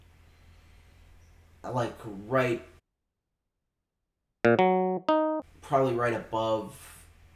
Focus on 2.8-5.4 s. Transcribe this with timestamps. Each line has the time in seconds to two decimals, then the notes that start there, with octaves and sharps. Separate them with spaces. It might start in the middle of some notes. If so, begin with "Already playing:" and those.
4.45 A#2
4.59 F#3
5.09 D#4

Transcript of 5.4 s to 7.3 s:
probably right above